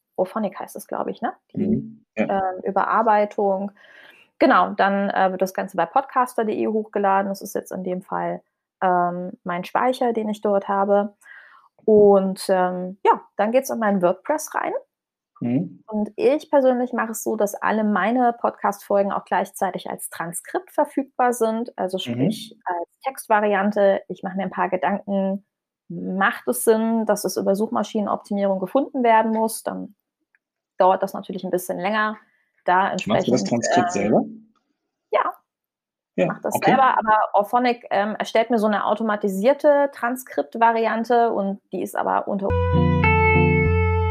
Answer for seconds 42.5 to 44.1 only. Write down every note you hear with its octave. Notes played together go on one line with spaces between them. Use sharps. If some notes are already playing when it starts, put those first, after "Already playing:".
Already playing: F2 B4
D3 F3 B3 F4
F2 A4
D3 F3 B3 F4
F2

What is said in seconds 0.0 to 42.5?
Orphonic heißt es, glaube ich, ne? Die mhm. ja. ähm, Überarbeitung. Genau, dann äh, wird das Ganze bei podcaster.de hochgeladen. Das ist jetzt in dem Fall ähm, mein Speicher, den ich dort habe. Und ähm, ja, dann geht es in mein WordPress rein. Mhm. Und ich persönlich mache es so, dass alle meine Podcast-Folgen auch gleichzeitig als Transkript verfügbar sind, also sprich als Textvariante. Ich mache mir ein paar Gedanken. Macht es Sinn, dass es über Suchmaschinenoptimierung gefunden werden muss? Dann dauert das natürlich ein bisschen länger. Da Machst entsprechend, du das Transkript ähm, selber? Ja, Ja, mache das okay. selber, aber Orphonic ähm, erstellt mir so eine automatisierte Transkriptvariante und die ist aber unter